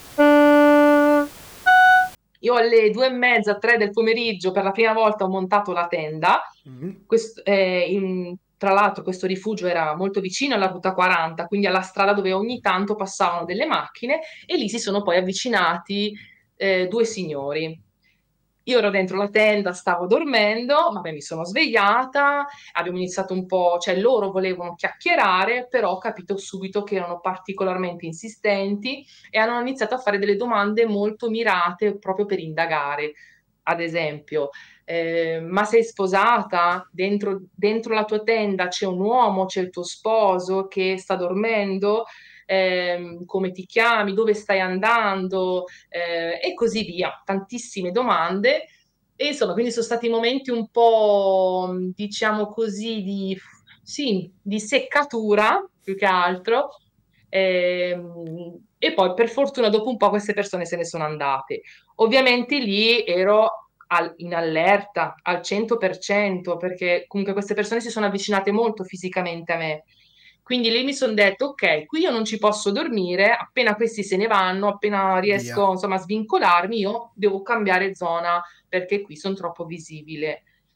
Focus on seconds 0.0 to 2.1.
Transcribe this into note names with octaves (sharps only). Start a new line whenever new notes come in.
D4
F#5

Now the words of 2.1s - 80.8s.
Io alle due e mezza, tre del pomeriggio, per la prima volta ho montato la tenda. Mm. Questo, eh, in- tra l'altro, questo rifugio era molto vicino alla ruta 40, quindi alla strada dove ogni tanto passavano delle macchine, e lì si sono poi avvicinati eh, due signori. Io ero dentro la tenda, stavo dormendo, vabbè, mi sono svegliata, abbiamo iniziato un po', cioè loro volevano chiacchierare, però ho capito subito che erano particolarmente insistenti e hanno iniziato a fare delle domande molto mirate proprio per indagare. Ad esempio, eh, ma sei sposata? Dentro, dentro la tua tenda c'è un uomo, c'è il tuo sposo che sta dormendo? Ehm, come ti chiami? Dove stai andando? Eh, e così via. Tantissime domande. E insomma, quindi sono stati momenti un po', diciamo così, di, sì, di seccatura più che altro. Ehm, e poi per fortuna dopo un po' queste persone se ne sono andate. Ovviamente lì ero al- in allerta al 100% perché comunque queste persone si sono avvicinate molto fisicamente a me. Quindi lì mi sono detto, ok, qui io non ci posso dormire, appena questi se ne vanno, appena Via. riesco insomma a svincolarmi, io devo cambiare zona perché qui sono troppo visibile.